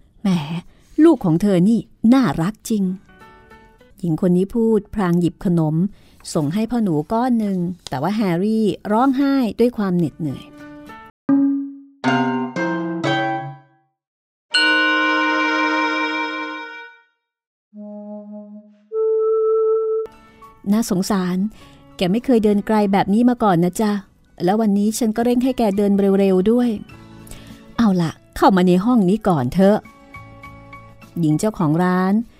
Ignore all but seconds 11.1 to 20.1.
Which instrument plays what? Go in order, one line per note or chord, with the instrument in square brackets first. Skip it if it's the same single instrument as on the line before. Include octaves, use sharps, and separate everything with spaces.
[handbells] C#4
[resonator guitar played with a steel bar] C3 F5 [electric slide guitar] B3
[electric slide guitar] F3 E4 A#5 [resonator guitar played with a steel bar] C5
[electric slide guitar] C#3 [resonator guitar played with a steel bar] E4 C#5 G5
[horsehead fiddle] D#4 C5 [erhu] A#4 [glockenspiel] F#6 F7 F#7
[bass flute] G#3
A4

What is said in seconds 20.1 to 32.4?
น่าสงสารแกไม่เคยเดินไกลแบบนี้มาก่อนนะจ๊ะแล้ววันนี้ฉันก็เร่งให้แกเดินเร็วๆด้วยเอาล่ะเข้ามาในห้องนี้ก่อนเถอะหญิงเจ้าของร้าน